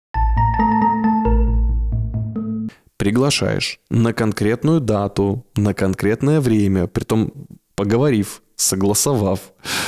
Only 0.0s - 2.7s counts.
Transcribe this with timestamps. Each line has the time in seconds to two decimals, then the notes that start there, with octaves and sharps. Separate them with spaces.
0.14 A1 A5
0.37 A2 A#5
0.54 A5
0.59 A3 A#5
0.72 A5
0.82 A3 A#5
1.04 A3 A5
1.25 A1 A#4
1.48 A1
1.69 A1
1.92 A2
2.14 A2
2.36 A3